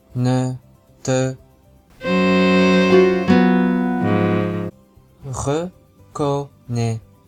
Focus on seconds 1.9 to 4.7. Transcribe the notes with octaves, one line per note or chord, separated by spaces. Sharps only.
F#2 F#3 C5
F4 F#4 F5
F#3 B3 F4
G#2 F3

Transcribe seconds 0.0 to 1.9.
ne te